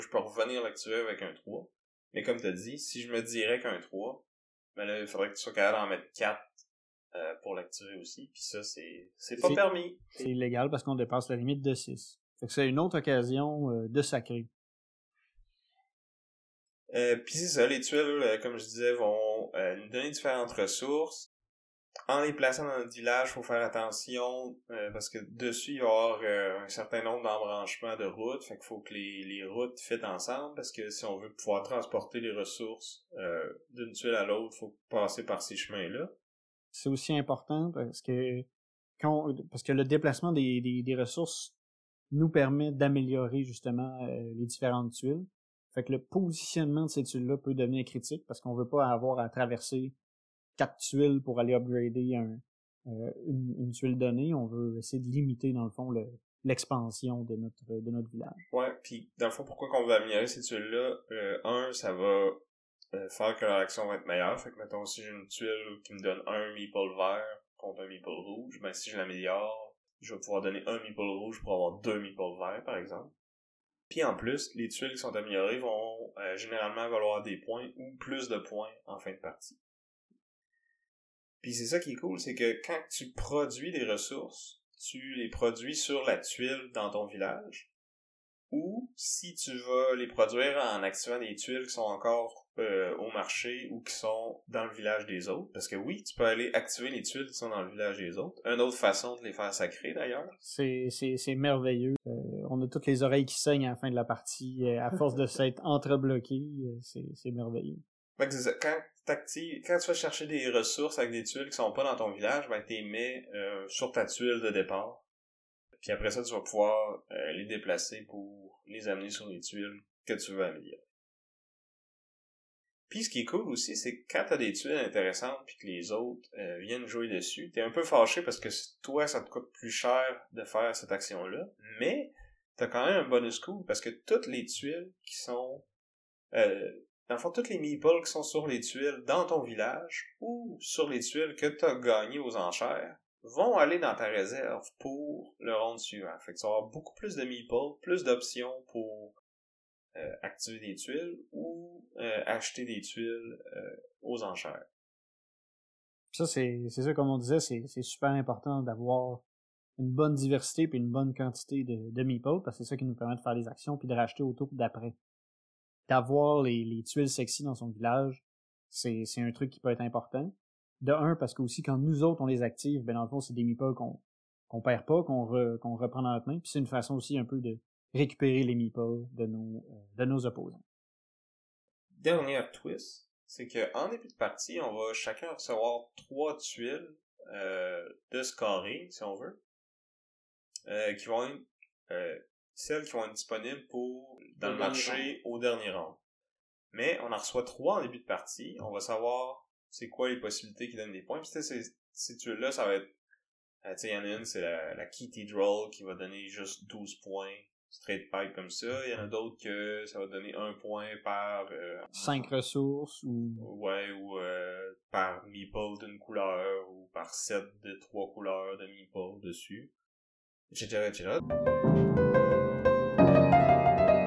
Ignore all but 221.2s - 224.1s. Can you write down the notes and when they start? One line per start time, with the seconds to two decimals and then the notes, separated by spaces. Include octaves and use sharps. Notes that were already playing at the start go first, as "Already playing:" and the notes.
Already playing: E1 D#2
221.30 D5
221.46 C5
221.64 F1 E2 C#3 E3 G3
221.97 B4
222.14 C5
222.31 C5
222.65 C5
222.98 F#2 C#3 F3 A#3 D#5
223.07 D5
223.15 D#5
223.32 F5
223.40 E5
223.49 F5
223.66 F5
223.78 E5
223.88 D#5